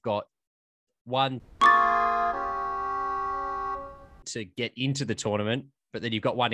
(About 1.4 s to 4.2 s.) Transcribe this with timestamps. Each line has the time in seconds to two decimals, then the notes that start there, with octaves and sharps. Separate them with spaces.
1.61 A#3 F4 G#4 C#6 D6 A6
2.33 C#4 G4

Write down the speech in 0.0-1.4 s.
got one